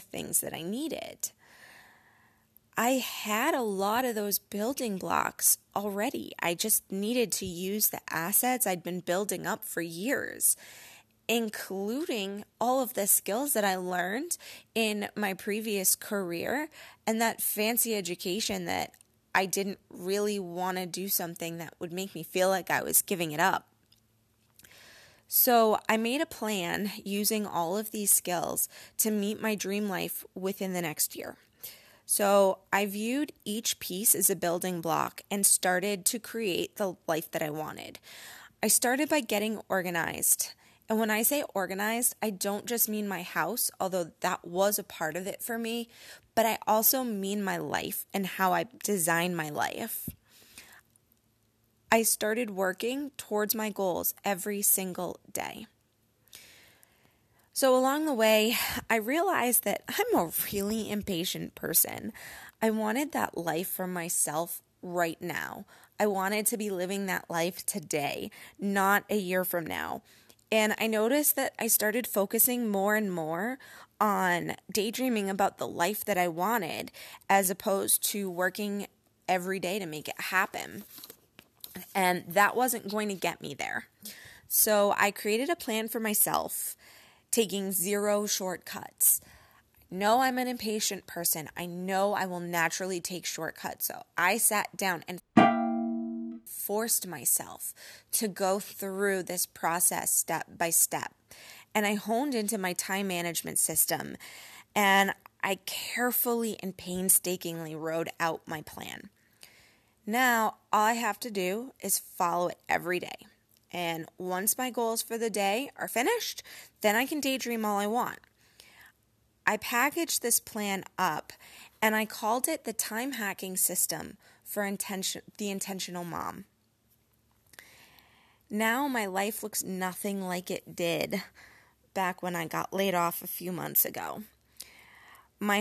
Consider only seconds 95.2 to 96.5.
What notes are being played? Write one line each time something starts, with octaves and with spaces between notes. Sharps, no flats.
A#3 E4 E5 F5 G5